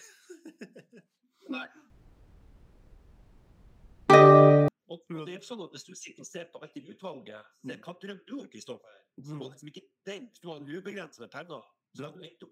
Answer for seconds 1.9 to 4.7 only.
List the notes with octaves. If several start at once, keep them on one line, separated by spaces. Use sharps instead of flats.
D3 G4 D#5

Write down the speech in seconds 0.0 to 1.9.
Nei.